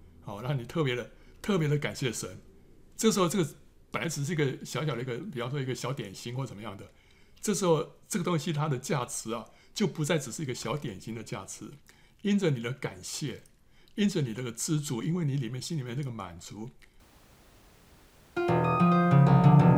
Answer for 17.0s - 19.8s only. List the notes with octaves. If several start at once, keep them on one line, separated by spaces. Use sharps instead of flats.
F4
E1
D#6
F3
C5
C#3
C2
D3
E1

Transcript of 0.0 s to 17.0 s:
好，让你特别的、特别的感谢神。这时候，这个本来只是一个小小的一个，比方说一个小点心或怎么样的，这时候这个东西它的价值啊，就不再只是一个小点心的价值。因着你的感谢，因着你这个知足，因为你里面心里面这个满足，